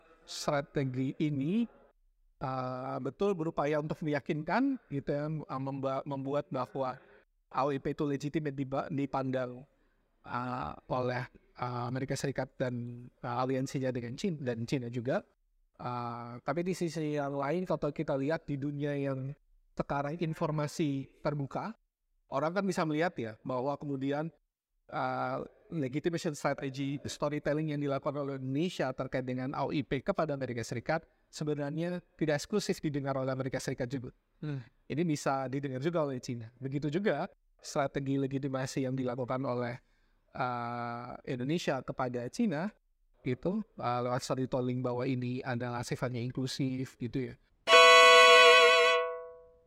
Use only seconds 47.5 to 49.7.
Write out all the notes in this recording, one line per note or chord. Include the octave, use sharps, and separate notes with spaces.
B4 E5 C#6